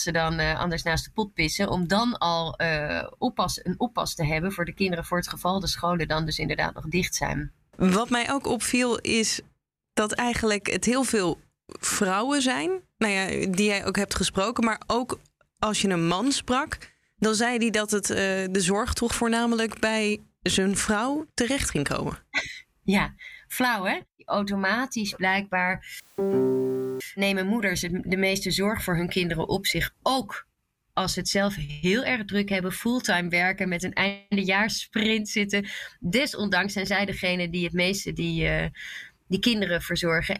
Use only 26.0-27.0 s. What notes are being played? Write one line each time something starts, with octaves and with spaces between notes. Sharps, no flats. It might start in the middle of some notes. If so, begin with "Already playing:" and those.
G3
C3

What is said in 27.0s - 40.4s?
nemen moeders de meeste zorg voor hun kinderen op zich. Ook als ze het zelf heel erg druk hebben, fulltime werken, met een eindejaarssprint zitten. Desondanks zijn zij degene die het meeste die, uh, die kinderen verzorgen.